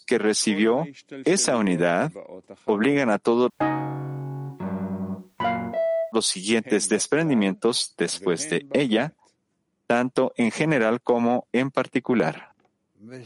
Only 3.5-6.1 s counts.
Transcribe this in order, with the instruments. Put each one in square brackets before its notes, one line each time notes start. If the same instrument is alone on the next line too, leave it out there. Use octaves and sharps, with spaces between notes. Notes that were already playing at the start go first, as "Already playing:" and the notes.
[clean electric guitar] C#3 F#4 [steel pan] D#4 D#5 G#5
[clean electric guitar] G2 F#3
[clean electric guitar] F#2 A#2 F#3 [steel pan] F5 B5
[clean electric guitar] E5